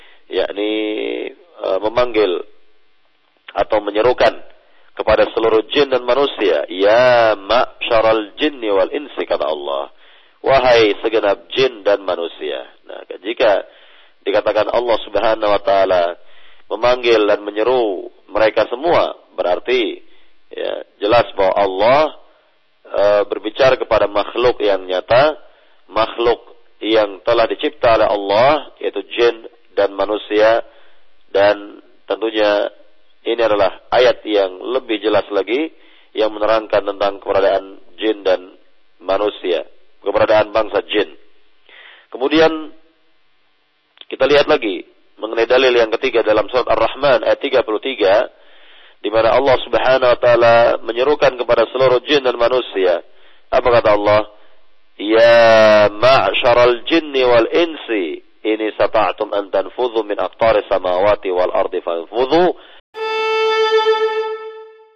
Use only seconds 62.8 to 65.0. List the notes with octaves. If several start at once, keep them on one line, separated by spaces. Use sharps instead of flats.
A4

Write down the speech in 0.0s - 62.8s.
yakni uh, memanggil atau menyerukan kepada seluruh jin dan manusia, ya ma'syaral jinni wal insi kata Allah wahai segenap jin dan manusia. Nah, jika dikatakan Allah Subhanahu wa taala memanggil dan menyeru mereka semua berarti ya, jelas bahwa Allah e, berbicara kepada makhluk yang nyata, makhluk yang telah dicipta oleh Allah yaitu jin dan manusia dan tentunya ini adalah ayat yang lebih jelas lagi yang menerangkan tentang keberadaan jin dan manusia, keberadaan bangsa jin. Kemudian kita lihat lagi mengenai dalil yang ketiga dalam surat Ar-Rahman ayat 33 di mana Allah Subhanahu wa taala menyerukan kepada seluruh jin dan manusia. Apa kata Allah? Ya ma'syaral jinni wal insi ini sata'tum an tanfudhu min aqtari samawati wal ardi fanfudhu